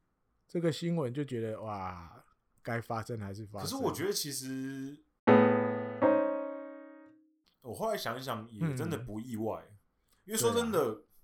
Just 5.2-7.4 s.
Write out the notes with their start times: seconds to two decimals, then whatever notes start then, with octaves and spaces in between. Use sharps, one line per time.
5.27 A2 B3 G#4
6.02 C#4 D#4 C5